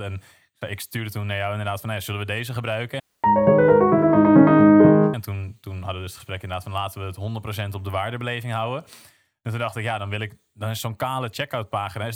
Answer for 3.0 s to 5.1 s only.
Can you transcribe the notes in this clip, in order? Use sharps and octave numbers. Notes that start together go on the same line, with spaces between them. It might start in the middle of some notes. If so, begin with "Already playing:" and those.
G#2 A#5
C#5
D#3 G#3 C#5
B4
G#2 A#4
F#4
D#3 G#3 E4
E4
G#2 D#4
D#4
D#3 G#3 C#4
D#4
G#2
D#3 G#3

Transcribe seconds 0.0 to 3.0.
En ik stuurde toen naar jou inderdaad van, nee, zullen we deze gebruiken?